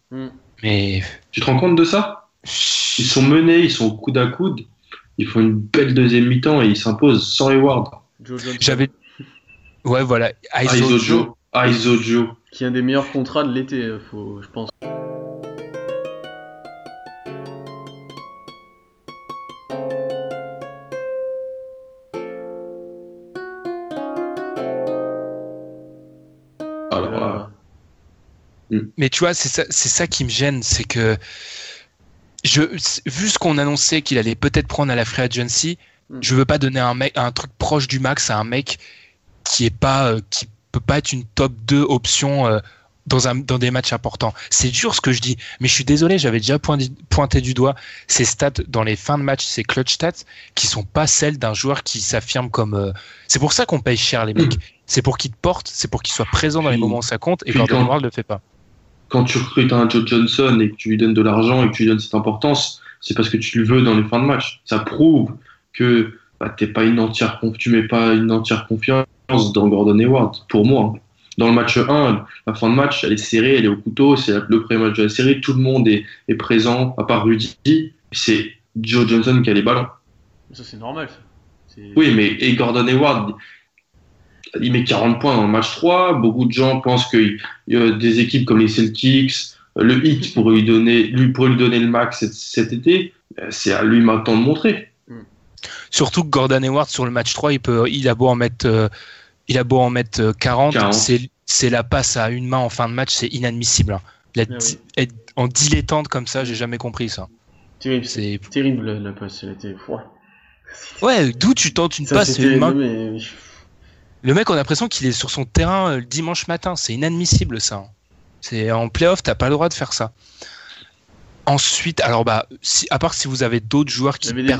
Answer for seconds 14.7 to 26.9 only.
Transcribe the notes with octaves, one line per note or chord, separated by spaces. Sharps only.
C3 D#3 A3
A4
A#4
C5
C#5
D#5
F#5
F5
F#5
A5
C#3 F#3 A3 A5
A#5
C6
C6
C6
C#6
C#6
C#6
C#6
C6
C#3 A3 C4 A#5
A5
F#5
F5
C#5
C5
F3 A#3 C#4 A4
F#4
F4
D#4
C#4
F4
F#4
C3 F#3 A3 C4 A4
D#4
D#4